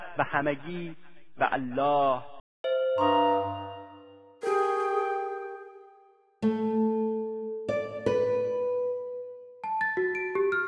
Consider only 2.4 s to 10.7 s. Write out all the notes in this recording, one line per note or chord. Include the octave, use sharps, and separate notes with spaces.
C5 E5
G2 A#5 C6 C#6 D#6
G4 G#4 A#4 G5
A3
D5
B4
A5
A6
F#4
D7
G4
F6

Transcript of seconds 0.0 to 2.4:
و همگی و الله